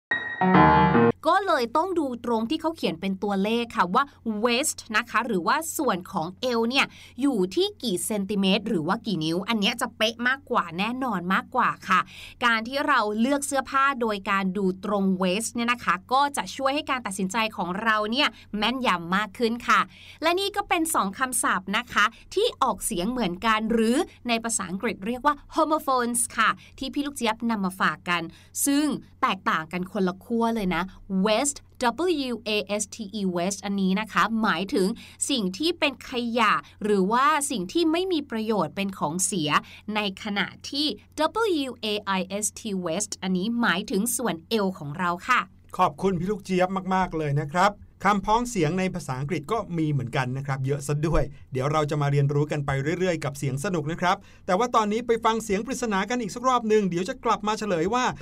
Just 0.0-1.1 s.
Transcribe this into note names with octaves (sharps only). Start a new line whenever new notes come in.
A#6
F#3
D#2
A#2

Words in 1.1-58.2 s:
ก็เลยต้องดูตรงที่เขาเขียนเป็นตัวเลขค่ะว่า waist นะคะหรือว่าส่วนของเอวเนี่ย อยู่ที่กี่เซนติเมตรหรือว่ากี่นิ้ว อันนี้จะเป๊ะมากกว่าแน่นอนมากกว่าค่ะ การที่เราเลือกเสื้อผ้าโดยการดูตรง waist เนี่ยนะคะ ก็จะช่วยให้การตัดสินใจของเราเนี่ยแม่นยำมากขึ้นค่ะ และนี่ก็เป็น 2คำศัพท์นะคะ ที่ออกเสียงเหมือนกันหรือ ในภาษาอังกฤษเรียกว่า homophones ค่ะ ที่พี่ลูกเจี๊ยบนำมาฝากกันซึ่งแตกต่างกันคนละขั้วเลยนะ west W A S T E West อันนี้นะคะ หมายถึง สิ่งที่เป็นขยะ หรือว่าสิ่งที่ไม่มีประโยชน์เป็นของเสียในขณะที่ W A I S T West อันนี้หมายถึงส่วนเอวของเราค่ะ ขอบคุณพี่ลูกเจี๊ยบมาก ๆ เลยนะครับคำพ้องเสียงในภาษาอังกฤษก็มีเหมือนกันนะครับเยอะซะด้วย เดี๋ยวเราจะมาเรียนรู้กันไปเรื่อยๆ กับเสียงสนุกนะครับ แต่ว่าตอนนี้ไปฟังเสียงปริศนากันอีกสักรอบหนึ่งเดี๋ยวจะกลับมาเฉลยว่า